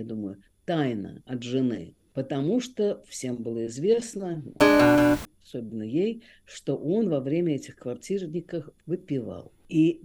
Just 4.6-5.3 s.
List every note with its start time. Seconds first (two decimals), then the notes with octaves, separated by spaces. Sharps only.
4.61 G#3 D4
4.79 B2
4.98 B2